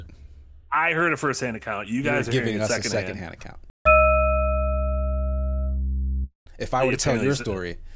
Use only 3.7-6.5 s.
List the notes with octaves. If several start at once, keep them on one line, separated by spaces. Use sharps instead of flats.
C2 D#5 E6 D#7